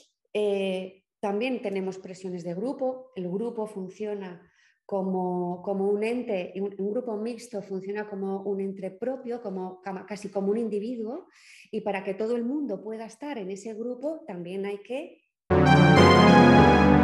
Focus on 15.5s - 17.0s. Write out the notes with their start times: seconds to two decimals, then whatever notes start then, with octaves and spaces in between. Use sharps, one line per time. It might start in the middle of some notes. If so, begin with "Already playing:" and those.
Already playing: F2 D3 F#3
15.65 G5
15.95 F#2 C#3 F3 G#3 B3 C6
16.27 G#5
16.57 D#2 D3 G3 B3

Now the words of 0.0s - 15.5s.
eh, también tenemos presiones de grupo. El grupo funciona como, un ente, un, grupo mixto funciona como un ente propio, como, casi como un individuo, y para que todo el mundo pueda estar en ese grupo también hay que